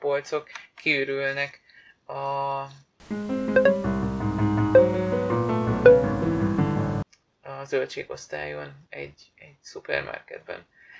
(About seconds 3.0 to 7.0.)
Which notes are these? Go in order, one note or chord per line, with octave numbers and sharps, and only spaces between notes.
G#3
C4
G#3
C5
G3 C#5
C2
C2
G#2
G#2
G#2
F#3 C5
F#3
B3
A#2
A3
B1
C#3 B4
G#1
E3
G2
D3
A1